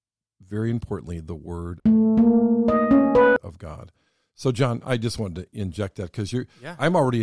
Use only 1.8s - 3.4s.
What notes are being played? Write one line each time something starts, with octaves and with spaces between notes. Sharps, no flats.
A3
A#3
D#5
C#4
B4